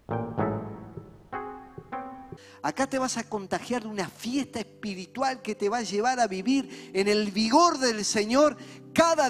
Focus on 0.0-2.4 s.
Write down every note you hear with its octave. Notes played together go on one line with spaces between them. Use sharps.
A1 A#2 G5
A1 G#2 F#3 D#4 E4 A4
C4 F#4 G#4 C5
B3 C4 C#5 G5